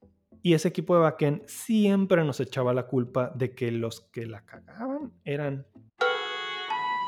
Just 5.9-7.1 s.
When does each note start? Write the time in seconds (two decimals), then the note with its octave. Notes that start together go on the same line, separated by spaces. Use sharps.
6.01 F#4 G#4 A4 B4 G5 F6
6.70 A5 B5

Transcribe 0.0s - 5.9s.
y ese equipo de backend siempre nos echaba la culpa de que los que la cagaban eran